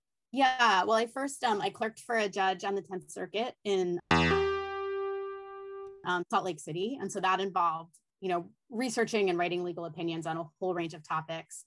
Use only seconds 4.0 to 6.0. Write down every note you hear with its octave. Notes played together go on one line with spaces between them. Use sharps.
E2
G4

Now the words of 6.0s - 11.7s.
um, Salt Lake City, and so that involved, you know, researching and writing legal opinions on a whole range of topics.